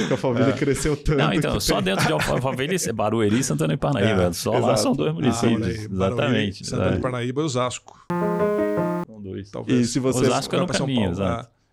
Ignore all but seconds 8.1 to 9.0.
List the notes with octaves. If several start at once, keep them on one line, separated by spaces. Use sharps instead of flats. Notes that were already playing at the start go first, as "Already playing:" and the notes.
Already playing: F3
G#3
G#3
D#4
F3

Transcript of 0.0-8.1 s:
Porque Alphaville é. cresceu tanto. Não, então, só tem... dentro de Alphaville, Barueri e Santana e Parnaíba. É, só exato. lá são dois municípios. Ah, exatamente. Santana e Parnaíba e Osasco.